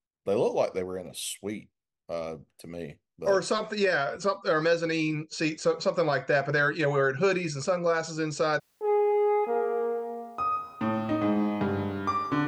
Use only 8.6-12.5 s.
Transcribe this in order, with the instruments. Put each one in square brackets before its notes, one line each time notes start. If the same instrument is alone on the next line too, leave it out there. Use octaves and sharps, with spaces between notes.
[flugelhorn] G#4
A#3
[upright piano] D#6
A2
D#4
G#2
G2
D6
D3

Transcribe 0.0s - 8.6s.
They looked like they were in a suite uh, to me. But. Or something, yeah, something or mezzanine seat, so, something like that. But they're you know wearing hoodies and sunglasses inside.